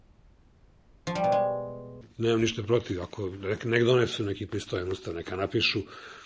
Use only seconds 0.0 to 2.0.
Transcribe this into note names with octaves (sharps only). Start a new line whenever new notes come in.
F3
G3
B2
G#3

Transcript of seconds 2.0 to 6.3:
nemam ništa protiv. Ako nek, nek donesu neki pristojan ustav, neka napišu,